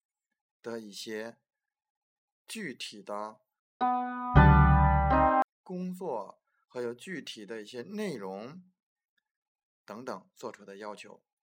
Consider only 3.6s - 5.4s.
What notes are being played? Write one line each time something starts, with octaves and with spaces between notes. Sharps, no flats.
B3
C#2 D3 F#3 G3 B4 A5
C4 D#4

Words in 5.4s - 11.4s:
工作，还有具体的一些内容等等做出的要求，